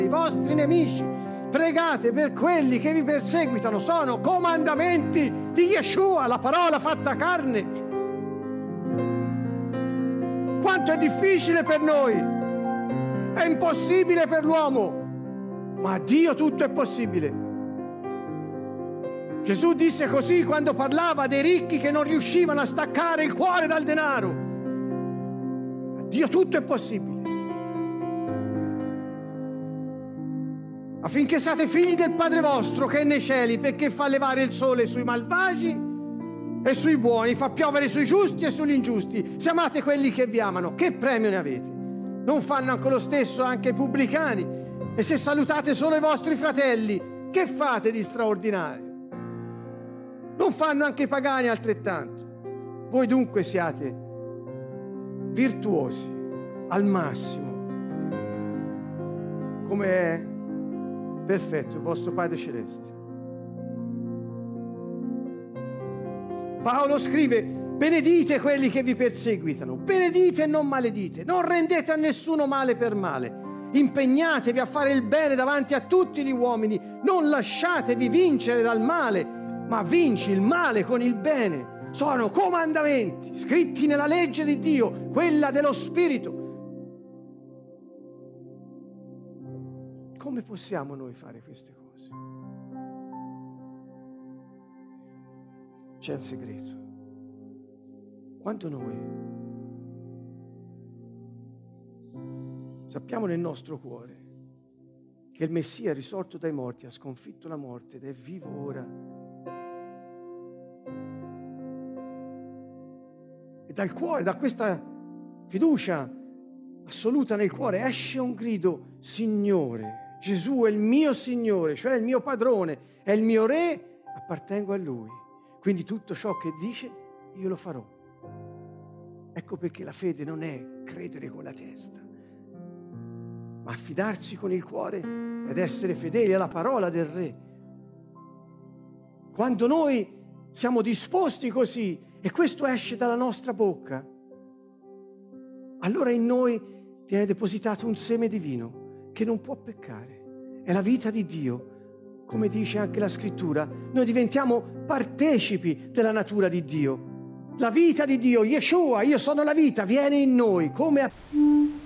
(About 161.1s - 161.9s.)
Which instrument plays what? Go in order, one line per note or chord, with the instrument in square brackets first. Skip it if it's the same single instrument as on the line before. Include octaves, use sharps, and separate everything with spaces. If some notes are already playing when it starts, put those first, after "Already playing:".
[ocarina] D4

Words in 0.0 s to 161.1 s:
i vostri nemici, pregate per quelli che vi perseguitano, sono comandamenti di Yeshua, la parola fatta carne. Quanto è difficile per noi, è impossibile per l'uomo, ma a Dio tutto è possibile. Gesù disse così quando parlava dei ricchi che non riuscivano a staccare il cuore dal denaro. A Dio tutto è possibile. Affinché siate figli del Padre vostro che è nei cieli, perché fa levare il sole sui malvagi e sui buoni, fa piovere sui giusti e sugli ingiusti. Se amate quelli che vi amano, che premio ne avete? Non fanno anche lo stesso anche i pubblicani? E se salutate solo i vostri fratelli, che fate di straordinario? Non fanno anche i pagani altrettanto. Voi dunque siate virtuosi al massimo, come è perfetto il vostro Padre Celeste. Paolo scrive, benedite quelli che vi perseguitano, benedite e non maledite, non rendete a nessuno male per male, impegnatevi a fare il bene davanti a tutti gli uomini, non lasciatevi vincere dal male ma vinci il male con il bene. Sono comandamenti scritti nella legge di Dio, quella dello Spirito. Come possiamo noi fare queste cose? C'è un segreto. Quando noi sappiamo nel nostro cuore che il Messia risorto dai morti ha sconfitto la morte ed è vivo ora, dal cuore, da questa fiducia assoluta nel cuore, esce un grido, Signore, Gesù è il mio Signore, cioè il mio padrone, è il mio Re, appartengo a Lui. Quindi tutto ciò che dice, io lo farò. Ecco perché la fede non è credere con la testa, ma affidarsi con il cuore ed essere fedeli alla parola del Re. Quando noi siamo disposti così e questo esce dalla nostra bocca, allora in noi viene depositato un seme divino che non può peccare. È la vita di Dio, come dice anche la scrittura. Noi diventiamo partecipi della natura di Dio. La vita di Dio, Yeshua, io sono la vita, viene in noi come ha